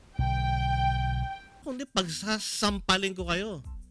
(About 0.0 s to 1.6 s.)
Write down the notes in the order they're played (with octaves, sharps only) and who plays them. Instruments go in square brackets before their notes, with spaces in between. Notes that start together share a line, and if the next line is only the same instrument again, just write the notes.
[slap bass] B1 D3 [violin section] G5